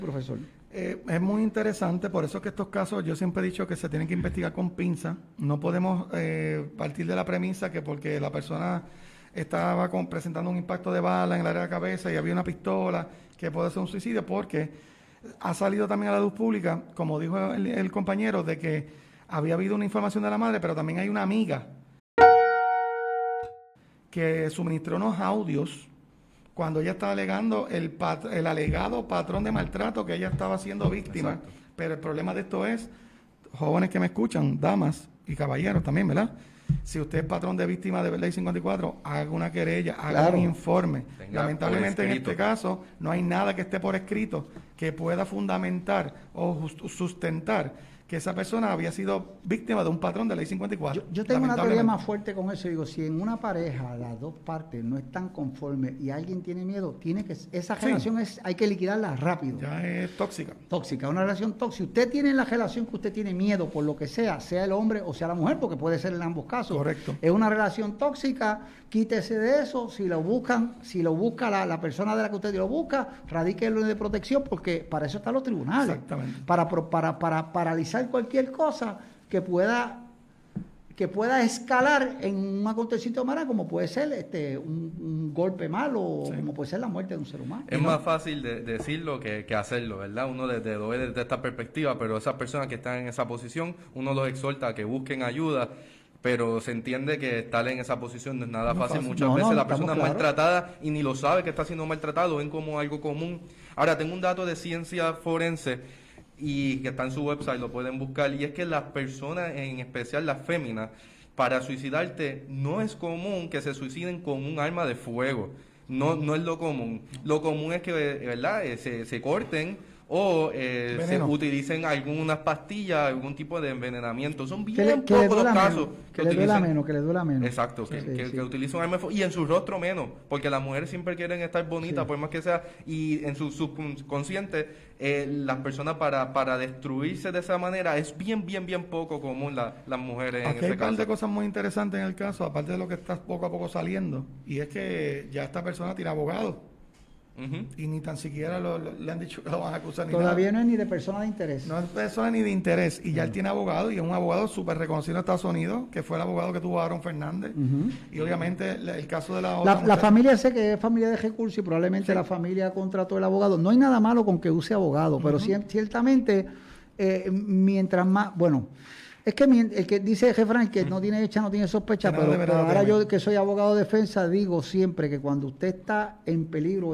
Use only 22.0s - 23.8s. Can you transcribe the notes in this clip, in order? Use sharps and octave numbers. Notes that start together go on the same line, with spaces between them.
A#4 F#5